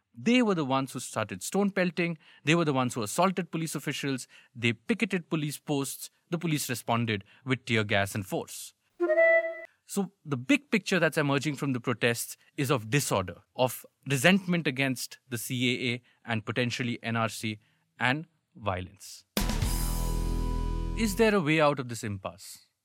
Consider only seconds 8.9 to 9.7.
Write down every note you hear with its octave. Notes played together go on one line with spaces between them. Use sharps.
F4
D#5
E5